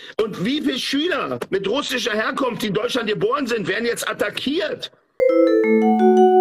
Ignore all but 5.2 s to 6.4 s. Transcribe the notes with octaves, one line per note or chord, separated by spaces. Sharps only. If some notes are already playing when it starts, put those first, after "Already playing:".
Already playing: B4 C5
E4
A4
A3
F#5
F#4
F#5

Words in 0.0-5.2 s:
Und wie viele Schüler mit russischer Herkunft, die in Deutschland geboren sind, werden jetzt attackiert?